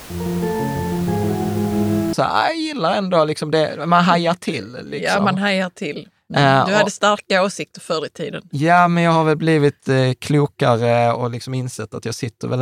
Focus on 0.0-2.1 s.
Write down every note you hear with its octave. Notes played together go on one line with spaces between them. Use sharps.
F2
A#4
F3
A3 A4
C#3
F2
F3
G#2 G#4
E3
F#4
G#2
F4
G#3
G#2 E4
E3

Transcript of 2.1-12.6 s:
så här, jag gillar ändå liksom det, man hajar till. Liksom. Ja, man hajar till. Eh, Du och- hade starka åsikter förr i tiden. Ja, men jag har väl blivit eh, klokare och liksom insett att jag sitter väl